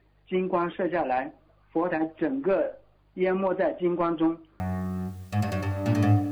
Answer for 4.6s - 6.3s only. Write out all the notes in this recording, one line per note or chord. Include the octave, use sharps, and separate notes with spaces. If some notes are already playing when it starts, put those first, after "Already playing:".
Already playing: F#2
G#2
G2
F#2
G2
A#2
A2
G#2